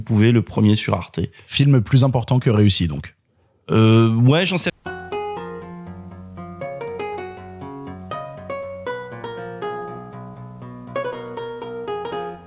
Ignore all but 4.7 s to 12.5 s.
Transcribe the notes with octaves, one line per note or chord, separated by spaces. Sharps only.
F2 F#4
F2 G#4
F3 A#4
F3
F#2
F#2
F3
C#3 C#5
A#4
F#2
G#4
F#2
F#4
F#2
C#3
F#2
C#3 D#5
F#2
C#5
F#2
B1 B4
A#2
A#4
F3
B1 G#4
B1
B1
B1
B2
B1
C#5
B4
B2 A#4
B2 A#4
B1 A#4
F2 G#4
A#4
F3 G#4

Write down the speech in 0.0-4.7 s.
pouvez le premier sur Arte. Film plus important que réussi donc. Euh, ouais, j'en sais